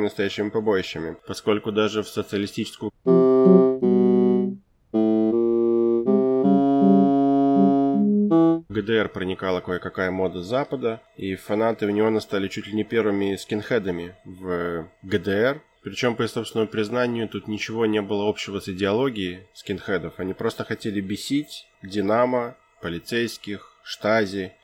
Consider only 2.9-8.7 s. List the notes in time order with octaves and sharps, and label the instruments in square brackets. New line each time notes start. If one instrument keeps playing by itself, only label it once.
[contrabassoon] C3 [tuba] F3
[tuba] F#3
[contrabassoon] B2 [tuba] G3
[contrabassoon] A2
A#2
[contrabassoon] C3 [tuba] G#3
[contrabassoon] C#3 [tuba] G3
[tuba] G3
G3
G#3
[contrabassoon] E3